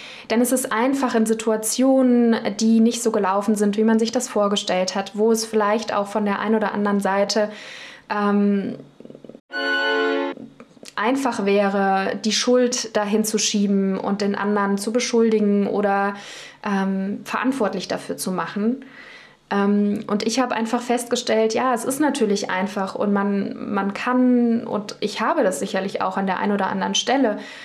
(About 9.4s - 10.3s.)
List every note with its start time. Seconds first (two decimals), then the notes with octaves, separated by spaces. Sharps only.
9.54 C#4 F4 A4 F#6